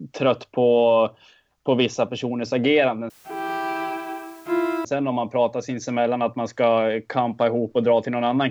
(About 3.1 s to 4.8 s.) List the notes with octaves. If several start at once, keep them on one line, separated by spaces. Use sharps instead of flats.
E4 G4
E4 F4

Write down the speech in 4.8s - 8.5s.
Sen om man pratar sinsemellan att man ska kampa ihop och dra till någon annan